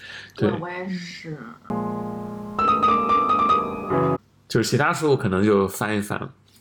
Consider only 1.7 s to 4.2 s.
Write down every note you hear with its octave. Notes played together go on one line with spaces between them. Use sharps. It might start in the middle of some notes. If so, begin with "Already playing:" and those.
Already playing: A#2 F3 G#3
E6
D#6
D#6
D6
D6
D#6
D6
D#6
F#2 C#3 E3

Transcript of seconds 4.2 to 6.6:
就是其他书我可能就翻一翻。